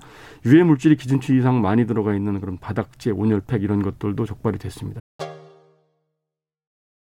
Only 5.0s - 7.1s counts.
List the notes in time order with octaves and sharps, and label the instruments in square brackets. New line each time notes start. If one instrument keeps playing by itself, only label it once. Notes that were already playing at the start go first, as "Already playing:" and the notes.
[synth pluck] D#3 G4 C#5 F5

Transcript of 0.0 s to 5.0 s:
또 유해 물질이 기준치 이상 많이 들어가 있는 그런 바닥재, 온열팩 이런 것들도 적발이 됐습니다.